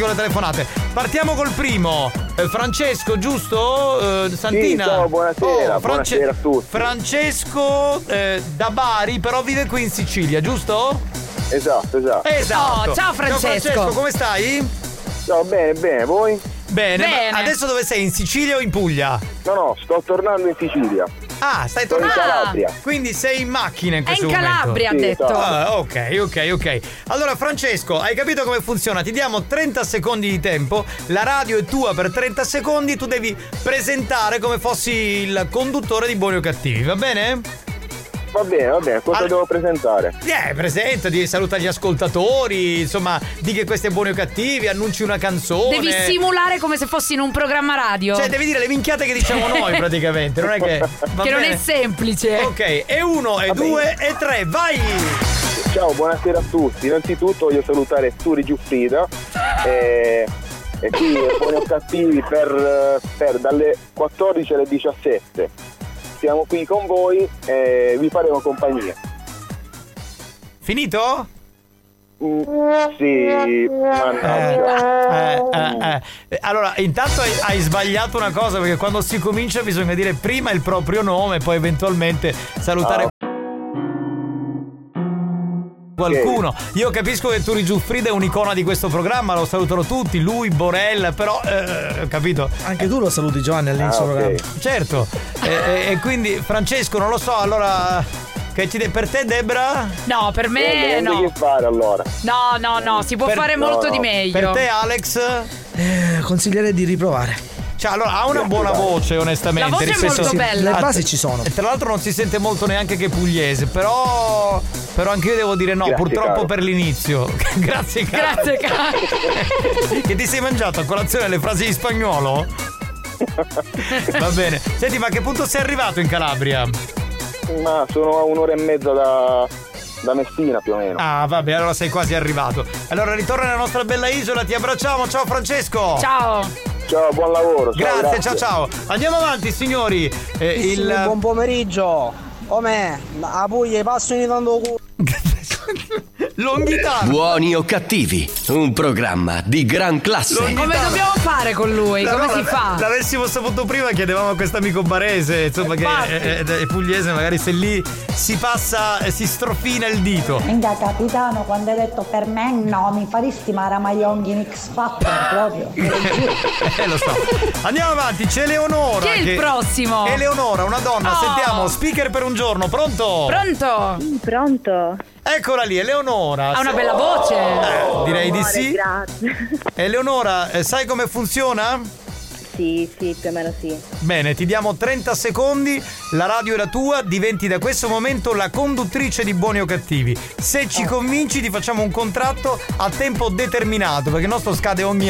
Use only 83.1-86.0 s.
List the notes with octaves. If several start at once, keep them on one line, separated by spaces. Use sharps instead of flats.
B3 D#4 F#4 B4 C#5
C3 D#3 C#4 D4 F4
E2 F3 F4 F#4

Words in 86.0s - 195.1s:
qualcuno. Io capisco che Turi Giuffrida è un'icona di questo programma, lo salutano tutti, lui, Borella, però, eh, capito? Anche tu lo saluti Giovanni all'inizio Ah, ok. programma. Certo. E, e- e quindi, Francesco, non lo so, allora. Che ci de- per te, Debra? No, per me niente no. che fare allora. No, no, no, si può Per- fare no, molto no. di meglio. Per te, Alex? Eh, consiglierei di riprovare. Cioè, allora, ha una buona voce, onestamente. La voce è molto senso- bella. Le basi ci sono. E tra l'altro non si sente molto neanche che pugliese, però. Però anche io devo dire no, Grazie, purtroppo caro. per l'inizio. Grazie, caro. Grazie, caro. che ti sei mangiato a colazione le frasi in spagnolo? Va bene. Senti, ma a che punto sei arrivato in Calabria? Ma sono a un'ora e mezza da, da Messina più o meno. Ah, vabbè, allora sei quasi arrivato. Allora ritorna nella nostra bella isola, ti abbracciamo. Ciao Francesco. Ciao. Ciao, buon lavoro. ciao, Grazie, ciao ciao. Andiamo avanti, signori. Eh, il Buon pomeriggio. Come? A Puglia passo ogni tanto culo. Longhità. Buoni o cattivi, un programma di gran classe. Come dobbiamo fare con lui? No, Come no, si la- fa? L'avessimo saputo prima, chiedevamo a questo amico barese, insomma, che è, è- è pugliese, magari se lì si passa, eh, si strofina il dito. Venga capitano, quando hai detto per me no, mi faresti Maramaionghi in X Factor proprio. eh, lo so. Andiamo avanti, c'è Eleonora. Chi è il prossimo? Eleonora, una donna, Oh. sentiamo, speaker per un giorno, pronto? Pronto? Pronto? Eccola lì, Eleonora. Ha una bella voce. Eh, direi di Amore, sì. Grazie. Eleonora, eh, sai come funziona? Sì, sì, più o meno sì. Bene, ti diamo 30 secondi, la radio è la tua, diventi da questo momento la conduttrice di buoni o cattivi. Se ci convinci ti facciamo un contratto a tempo determinato, perché il nostro scade ogni